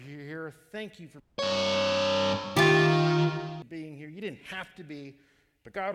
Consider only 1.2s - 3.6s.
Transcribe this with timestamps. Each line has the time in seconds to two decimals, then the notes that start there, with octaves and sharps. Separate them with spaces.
1.39 G2 C#5
2.57 D#3 F4 G4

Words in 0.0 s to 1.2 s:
here. Thank you for